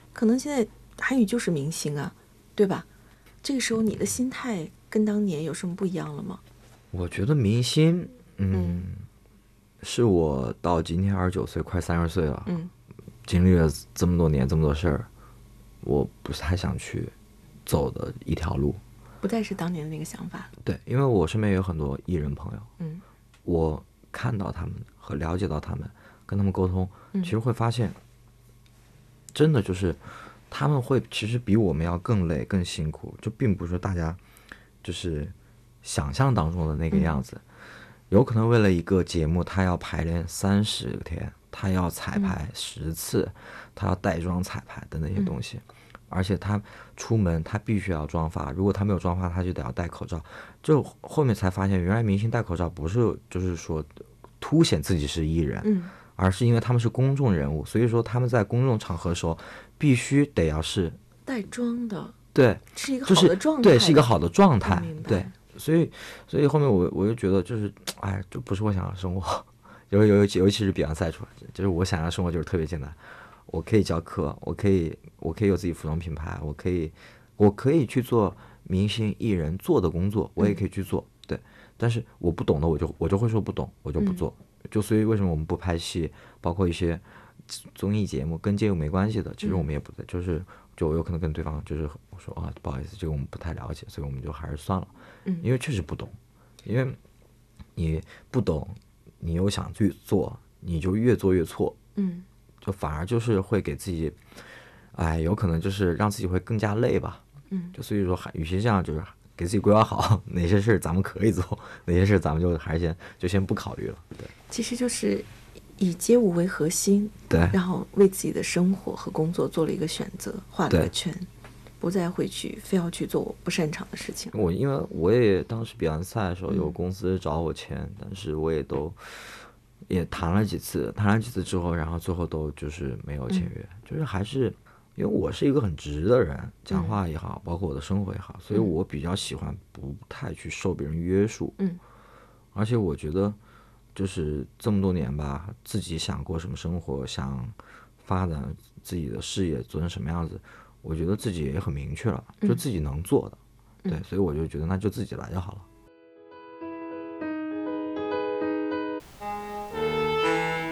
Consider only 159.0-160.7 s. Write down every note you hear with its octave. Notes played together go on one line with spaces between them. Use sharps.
G#3
D#2 A4
E3